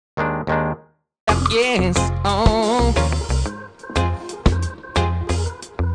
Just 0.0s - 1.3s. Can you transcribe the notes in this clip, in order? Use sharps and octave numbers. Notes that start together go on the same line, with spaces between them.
D#2 D#3 G#3 D4
D#2 D#3 G#3 D4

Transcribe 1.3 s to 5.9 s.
up, yes. Oh.